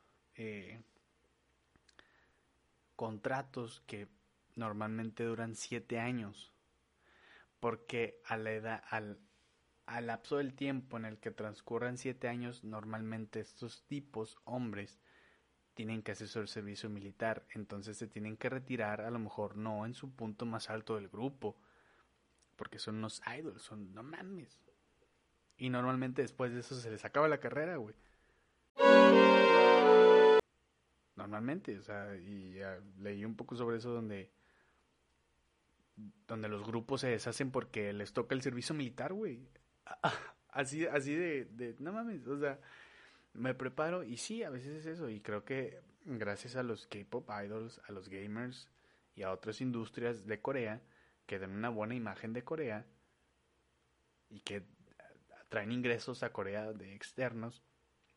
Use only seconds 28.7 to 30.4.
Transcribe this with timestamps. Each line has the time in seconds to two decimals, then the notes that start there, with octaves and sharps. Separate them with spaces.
28.81 G3 A#3 C#4 B4 C#5
29.16 A#4 C5
29.50 F#3 B3 D4
29.85 A4 B4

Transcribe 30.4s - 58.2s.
Normalmente, o sea, y leí un poco sobre eso donde donde los grupos se deshacen porque les toca el servicio militar, güey. Así, así de, de, no mames, o sea, me preparo y sí, a veces es eso. Y creo que gracias a los K-pop idols, a los gamers y a otras industrias de Corea que dan una buena imagen de Corea, y que traen ingresos a Corea de externos,